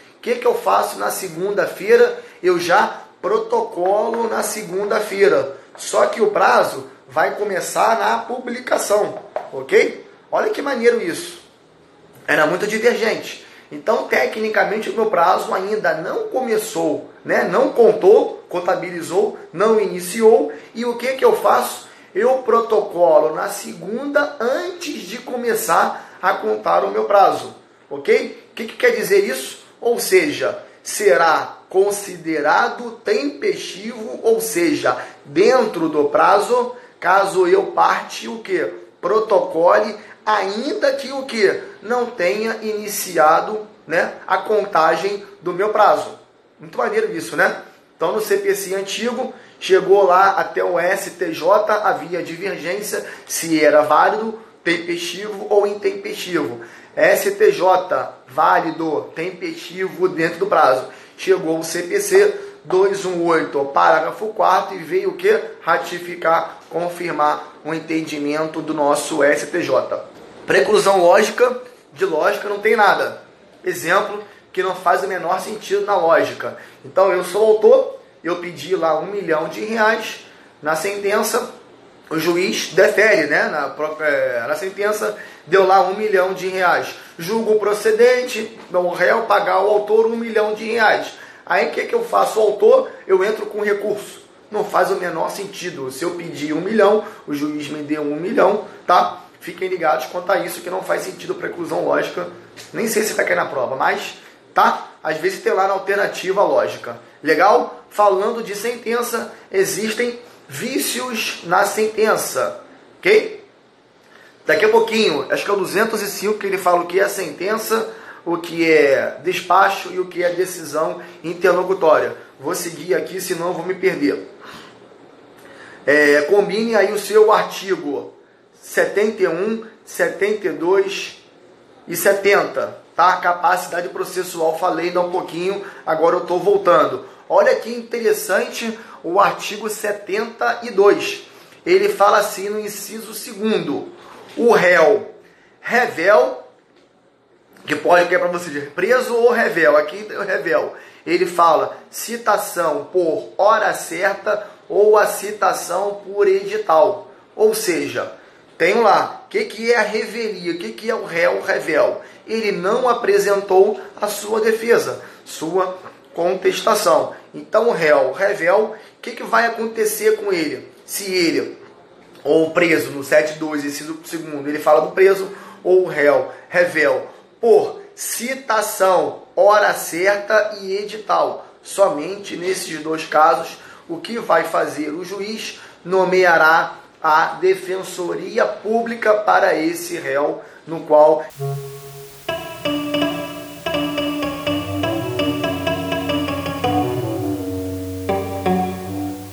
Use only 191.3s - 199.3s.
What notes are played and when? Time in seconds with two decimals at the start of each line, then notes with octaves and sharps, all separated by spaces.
191.38 C#3
192.29 E4
192.65 D4
192.94 D4
193.02 E4
193.66 E4
193.74 D4
193.98 D4
194.23 C#4
194.47 G2 D4
194.64 G2
194.83 A2 E4
195.01 B2
195.19 F#2 D4
195.42 F#2 E4
195.67 E4
195.92 E4
196.09 D4
196.28 C#4
196.46 C#4
196.64 G2 B3
196.83 B2
196.96 B2
197.01 A2
197.19 G2
197.36 F#2
198.09 G3
198.46 F#3
198.83 G2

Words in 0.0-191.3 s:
O que, que eu faço na segunda-feira? Eu já protocolo na segunda-feira. Só que o prazo vai começar na publicação, ok? Olha que maneiro isso. Era muito divergente. Então, tecnicamente, o meu prazo ainda não começou, né? não contou, contabilizou, não iniciou. E o que, que eu faço? Eu protocolo na segunda antes de começar a contar o meu prazo. Ok? O que, que quer dizer isso? Ou seja, será considerado tempestivo, ou seja, dentro do prazo, caso eu parte o que? Protocole ainda que o que não tenha iniciado né, a contagem do meu prazo. Muito maneiro isso, né? Então no CPC antigo chegou lá até o STJ, havia divergência se era válido, tempestivo ou intempestivo. STJ, válido, tempestivo dentro do prazo. Chegou o CPC 218, parágrafo 4 e veio o que? Ratificar, confirmar o entendimento do nosso STJ. Preclusão lógica, de lógica não tem nada. Exemplo que não faz o menor sentido na lógica. Então eu sou autor, eu pedi lá um milhão de reais na sentença, o juiz defere, né? Na, própria, é, na sentença deu lá um milhão de reais. Julgo procedente, o réu pagar ao autor um milhão de reais. Aí o que, que eu faço? O autor, eu entro com recurso. Não faz o menor sentido. Se eu pedir um milhão, o juiz me deu um milhão, tá? Fiquem ligados quanto a isso, que não faz sentido preclusão lógica. Nem sei se vai cair na prova, mas tá? Às vezes tem lá na alternativa lógica. Legal? Falando de sentença, existem vícios na sentença. Ok? Daqui a pouquinho, acho que é o 205 que ele fala o que é sentença, o que é despacho e o que é decisão interlocutória. Vou seguir aqui, senão vou me perder. É, combine aí o seu artigo 71, 72 e 70. Tá? Capacidade processual, falei ainda um pouquinho, agora eu estou voltando. Olha que interessante o artigo 72. Ele fala assim no inciso 2 o réu revel, que pode que é para você dizer preso ou revel, aqui é o revel. Ele fala citação por hora certa ou a citação por edital. Ou seja, tem lá, o que, que é a revelia? O que, que é o réu revel? Ele não apresentou a sua defesa, sua contestação. Então, o réu revel, o que, que vai acontecer com ele? Se ele, ou preso, no 7.2, inciso segundo, ele fala do preso, ou o réu revel, por citação, hora certa e edital. Somente nesses dois casos, o que vai fazer o juiz nomeará a defensoria pública para esse réu, no qual